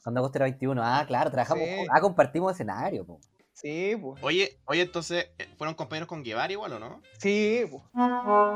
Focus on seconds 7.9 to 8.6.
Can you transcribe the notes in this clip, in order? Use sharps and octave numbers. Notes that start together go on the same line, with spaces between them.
B3
G#3